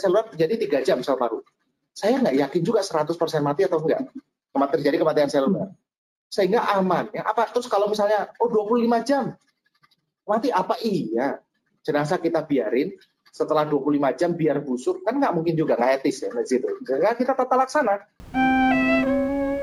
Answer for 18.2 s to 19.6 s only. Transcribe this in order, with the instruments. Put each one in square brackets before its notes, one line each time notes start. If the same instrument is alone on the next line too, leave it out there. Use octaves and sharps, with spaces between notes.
[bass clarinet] C4 [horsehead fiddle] G5
[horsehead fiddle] E5
[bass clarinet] C4 [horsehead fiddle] C#5
[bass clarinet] C#4